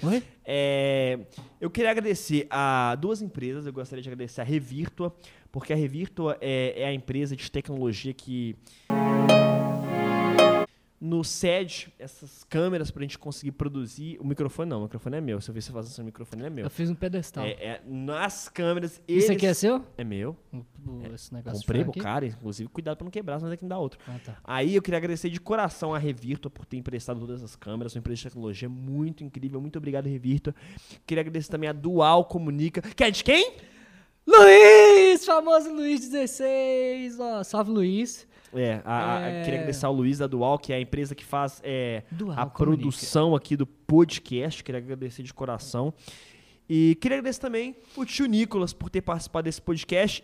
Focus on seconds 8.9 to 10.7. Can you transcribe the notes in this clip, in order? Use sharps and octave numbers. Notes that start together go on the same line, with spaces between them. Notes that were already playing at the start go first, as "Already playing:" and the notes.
Already playing: C#3 F3 A3 C#4
D#5
A#2 F3 G#3 C#4 F4
D#5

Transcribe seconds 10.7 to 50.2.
nos cede essas câmeras pra gente conseguir produzir. O microfone não, o microfone é meu. Se eu ver você fazendo seu microfone, é meu. Eu fiz um pedestal. É, é, nas câmeras. Eles... Isso aqui é seu? É meu. O- o- Esse negócio Comprei aqui? cara, inclusive, cuidado pra não quebrar, senão ter que me dar outro. Ah, tá. Aí eu queria agradecer de coração a Revirtua por ter emprestado todas as câmeras, uma empresa de tecnologia muito incrível. Muito obrigado, Revirtua. Queria agradecer também a Dual Comunica. Que é de quem? Luiz! Famoso Luiz 16! Ó, salve Luiz. É, a, É. queria agradecer ao Luiz da Dual, que é a empresa que faz é, a Comunica. produção aqui do podcast. Queria agradecer de coração. E queria agradecer também o tio Nicolas por ter participado desse podcast.